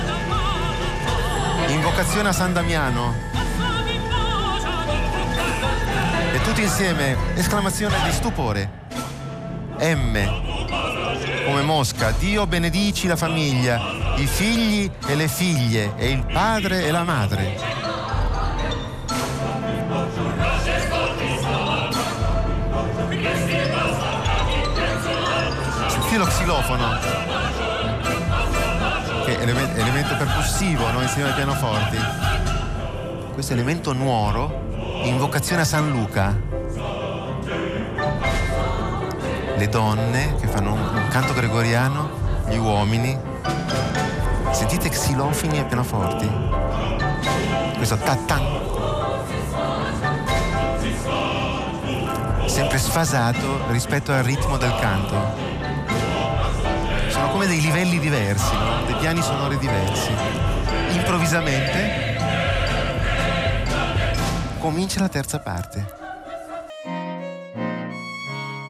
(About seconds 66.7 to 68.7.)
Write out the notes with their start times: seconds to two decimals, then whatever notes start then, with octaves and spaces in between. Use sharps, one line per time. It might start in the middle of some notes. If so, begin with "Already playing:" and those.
Already playing: D#5
66.84 F3 C4 D#4
67.19 C#5
67.55 A#2 F3 G#3 C4 D#4
67.91 C#6
68.26 C#3 G#3 D#4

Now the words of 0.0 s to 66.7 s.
Invocazione a San Damiano. Tutti insieme, esclamazione di stupore. M come Mosca, Dio benedici la famiglia, i figli e le figlie, e il padre e la madre. Sentite lo xilofono, che è elemento percussivo no? insieme ai pianoforti. Questo elemento nuoro, invocazione a San Luca le donne che fanno un canto gregoriano, gli uomini. Sentite xilofoni e pianoforti. Questo ta-tan. Sempre sfasato rispetto al ritmo del canto. Sono come dei livelli diversi, no? dei piani sonori diversi. Improvvisamente comincia la terza parte.